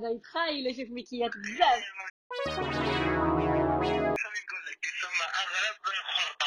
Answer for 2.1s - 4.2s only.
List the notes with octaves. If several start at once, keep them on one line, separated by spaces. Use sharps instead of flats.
B4
C#5
D#2 D#5
C#3 F#4
D#4
E3 E4
G#4
C#3 F#4
D#2
D#2
E3
C#3
D#2
E3 G#4